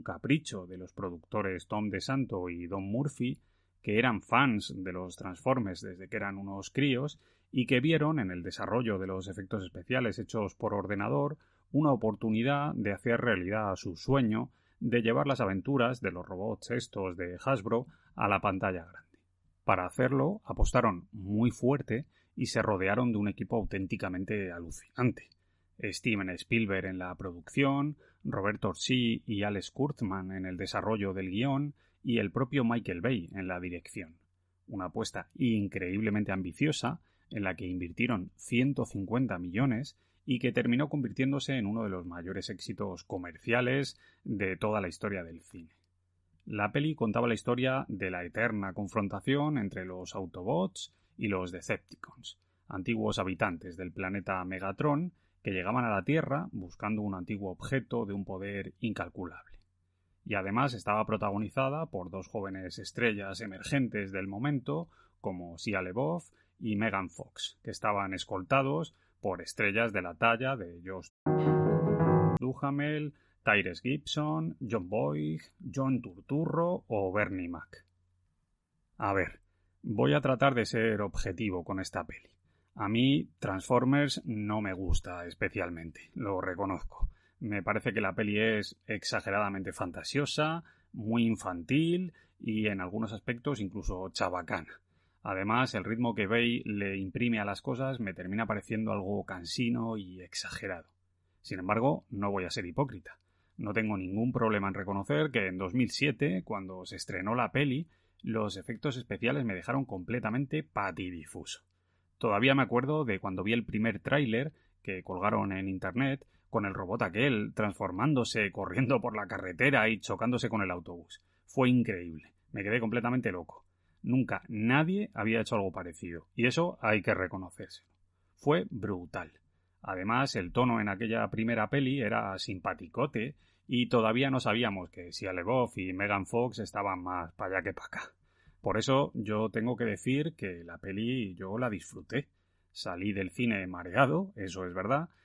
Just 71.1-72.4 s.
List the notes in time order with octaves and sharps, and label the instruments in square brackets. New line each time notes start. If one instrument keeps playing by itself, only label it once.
[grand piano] D#3 F#3
D#3 F#3
E3 G#3
E3 G#3
E3
D#3 F#3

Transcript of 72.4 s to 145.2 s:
Duhamel, Tyrese Gibson, John Boyd, John Turturro o Bernie Mac. A ver, voy a tratar de ser objetivo con esta peli. A mí Transformers no me gusta especialmente, lo reconozco. Me parece que la peli es exageradamente fantasiosa, muy infantil y en algunos aspectos incluso chabacana. Además, el ritmo que Bay le imprime a las cosas me termina pareciendo algo cansino y exagerado. Sin embargo, no voy a ser hipócrita. No tengo ningún problema en reconocer que en 2007, cuando se estrenó la peli, los efectos especiales me dejaron completamente patidifuso. Todavía me acuerdo de cuando vi el primer tráiler que colgaron en internet con el robot aquel transformándose, corriendo por la carretera y chocándose con el autobús. Fue increíble. Me quedé completamente loco. Nunca nadie había hecho algo parecido, y eso hay que reconocérselo. Fue brutal. Además, el tono en aquella primera peli era simpaticote, y todavía no sabíamos que si Alegoff y Megan Fox estaban más para allá que para acá. Por eso yo tengo que decir que la peli yo la disfruté. Salí del cine mareado, eso es verdad,